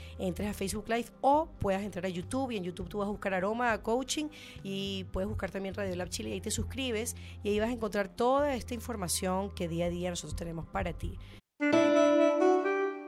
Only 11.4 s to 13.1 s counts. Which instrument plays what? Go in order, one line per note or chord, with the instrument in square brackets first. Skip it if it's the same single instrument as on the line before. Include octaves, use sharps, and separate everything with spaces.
[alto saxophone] D4
[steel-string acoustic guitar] D4 [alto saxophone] E4
[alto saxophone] E4
E4
F#4
G4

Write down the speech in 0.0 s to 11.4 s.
entres a Facebook Live o puedas entrar a YouTube y en YouTube tú vas a buscar Aroma Coaching y puedes buscar también Radio Lab Chile y ahí te suscribes y ahí vas a encontrar toda esta información que día a día nosotros tenemos para ti.